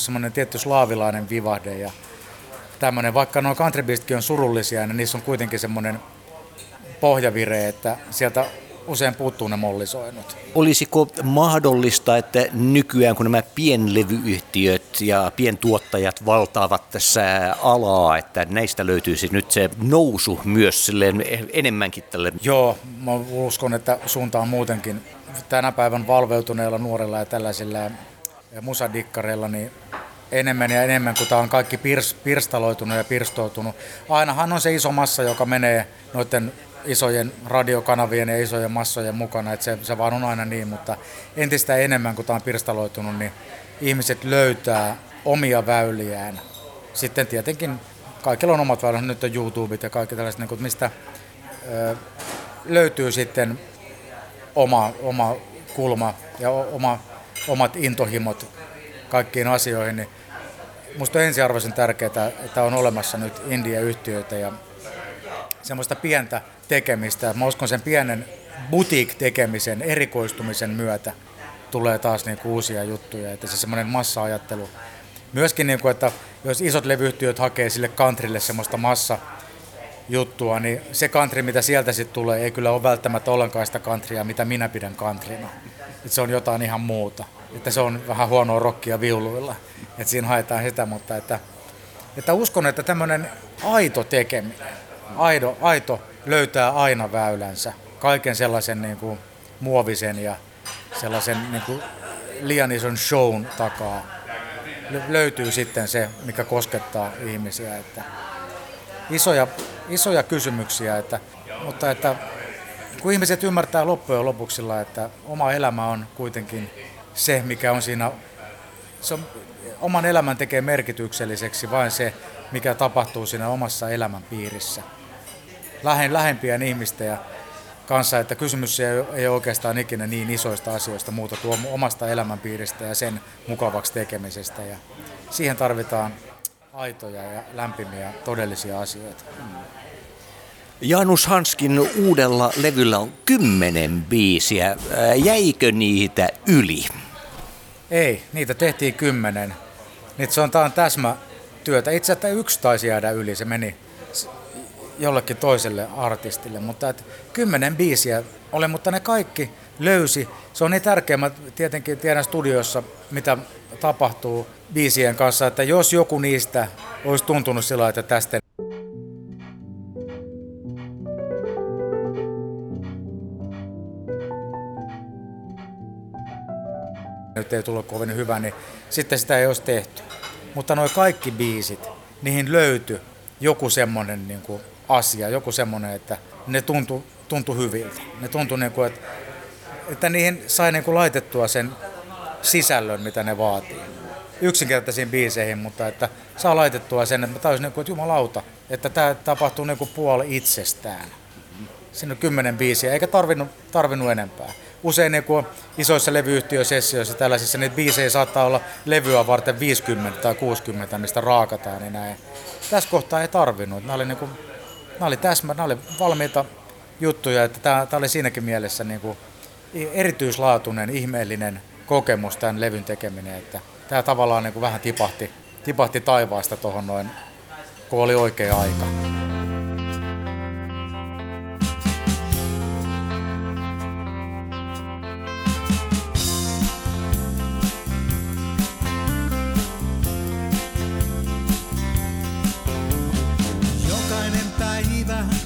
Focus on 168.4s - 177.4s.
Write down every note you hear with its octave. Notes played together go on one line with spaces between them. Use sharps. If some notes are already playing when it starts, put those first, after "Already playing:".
F#3 A4
B2
F#3
G2
E2 B4
E2
B2
F#3
D5
C#5
G3 B4
A4
G4
B2
B4
A4
B2 G4
A4
B2
F#2
G3
G2
E3
B2 B4
A5
B2
A5
A2 G5
G3
F#3
A2
B2 G5
F#5
F#3 E5
D5
F#5
G2 E5
G5